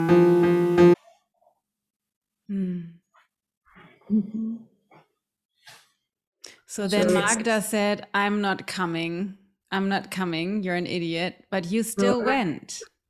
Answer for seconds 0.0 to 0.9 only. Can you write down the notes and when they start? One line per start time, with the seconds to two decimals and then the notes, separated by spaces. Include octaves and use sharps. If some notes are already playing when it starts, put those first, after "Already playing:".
Already playing: E3
0.09 F3
0.43 F3
0.78 F3